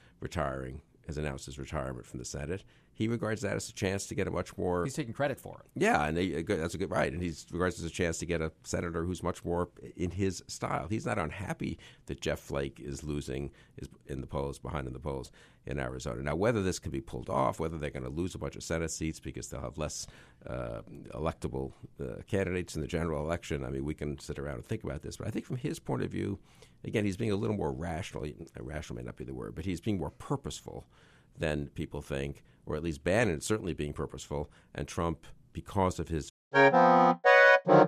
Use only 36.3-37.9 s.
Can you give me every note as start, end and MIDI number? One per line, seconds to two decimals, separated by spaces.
36.54 36.67 49
36.54 36.67 70
36.54 36.67 73
36.54 36.67 79
36.72 37.11 53
36.72 37.11 59
36.72 37.11 60
37.25 37.55 71
37.25 37.55 73
37.25 37.55 75
37.25 37.55 78
37.67 37.82 50
37.67 37.82 51
37.67 37.82 53
37.67 37.82 54
37.67 37.82 60